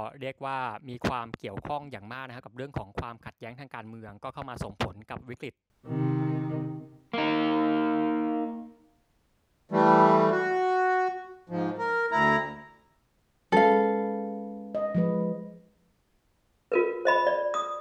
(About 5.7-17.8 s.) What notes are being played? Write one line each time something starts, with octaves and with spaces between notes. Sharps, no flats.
C3 D#3
A#3 D#4
E3 G3 A3
F#4
G#2 F3
A#4
D2 E4 A#5
G#3 C#4 A4 B4 F5
D#5
F3 G#3 B4
F4 A#4 B4
C5 D#5 B5
D5
D#6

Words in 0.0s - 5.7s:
เรียกว่ามีความเกี่ยวข้องอย่างมากนะครับกับเรื่องของความขัดแย้งทางการเมือง ก็เข้ามาส่งผลกับวิกฤต